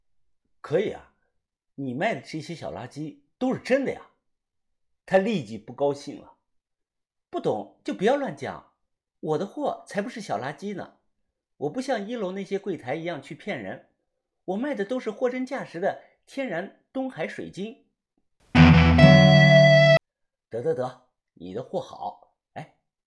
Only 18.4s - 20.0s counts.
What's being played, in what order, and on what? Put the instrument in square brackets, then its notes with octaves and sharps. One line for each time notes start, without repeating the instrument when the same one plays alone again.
[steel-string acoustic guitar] E2 A5 [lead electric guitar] D#3 B3
[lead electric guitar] E3
[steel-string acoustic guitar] D3 F#3 [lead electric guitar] E5